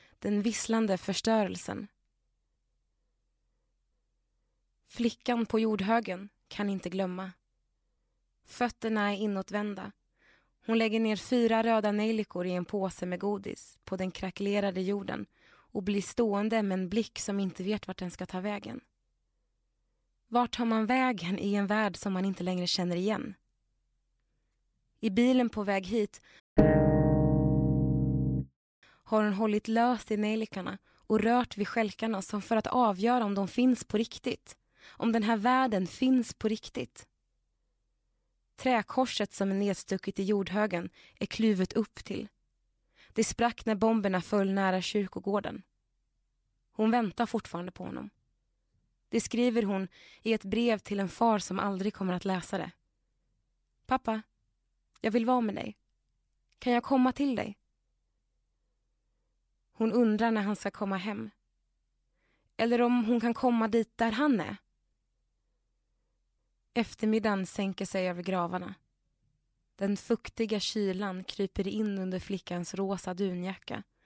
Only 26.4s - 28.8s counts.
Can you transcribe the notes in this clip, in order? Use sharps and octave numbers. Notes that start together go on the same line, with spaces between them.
C2 D3 D#3 G#3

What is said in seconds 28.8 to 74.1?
har hon hållit löst i nejlikarna och rört vid skälkarna som för att avgöra om de finns på riktigt. Om den här världen finns på riktigt. Träkorset som är nedstucket i jordhögen är kluvet upp till. Det sprack när bomberna föll nära kyrkogården. Hon väntar fortfarande på honom. Det skriver hon i ett brev till en far som aldrig kommer att läsa det. Pappa, jag vill vara med dig. Kan jag komma till dig? Hon undrar när han ska komma hem. Eller om hon kan komma dit där han är. Eftermiddagen sänker sig över gravarna. Den fuktiga kylan kryper in under flickans rosa dunjacka